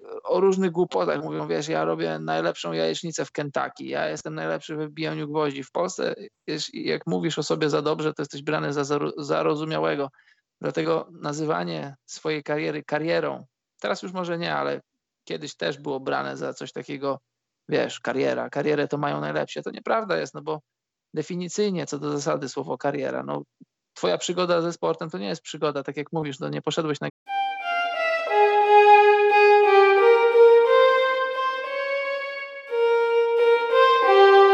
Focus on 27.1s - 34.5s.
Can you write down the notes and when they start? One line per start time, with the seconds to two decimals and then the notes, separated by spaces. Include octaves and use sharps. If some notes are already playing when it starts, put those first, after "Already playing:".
27.28 G5
27.62 F5
27.96 E5
28.29 G#4
28.63 G#4
29.31 G#4
29.66 G4
29.99 A#4
30.33 A#4
30.67 C5
31.35 C5
31.68 C#5
32.71 A#4
33.38 A#4
33.72 C5
34.06 G4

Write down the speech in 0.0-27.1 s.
o różnych głupotach mówią, wiesz, ja robię najlepszą jajecznicę w Kentucky, ja jestem najlepszy we wbijaniu gwoździ. W Polsce, wiesz, jak mówisz o sobie za dobrze, to jesteś brany za zarozumiałego. Dlatego nazywanie swojej kariery karierą, teraz już może nie, ale kiedyś też było brane za coś takiego, wiesz, kariera, karierę to mają najlepsze. To nieprawda jest, no bo definicyjnie co do zasady słowo kariera, no twoja przygoda ze sportem to nie jest przygoda, tak jak mówisz, no nie poszedłeś na